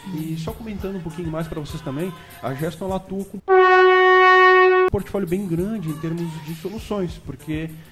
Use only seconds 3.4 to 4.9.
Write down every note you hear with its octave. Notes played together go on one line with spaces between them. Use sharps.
F#4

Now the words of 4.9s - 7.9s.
portfólio bem grande em termos de soluções, porque